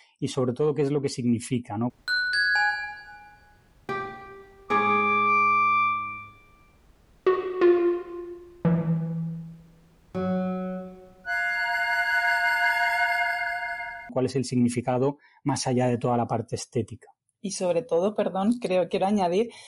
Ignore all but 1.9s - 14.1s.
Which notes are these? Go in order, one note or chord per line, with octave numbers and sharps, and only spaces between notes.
F#6
G#6
G#5
G4
G#2 G#4 C#5 D6
F#4
F4
E3
F#3
F5 A#5 F#6 G#6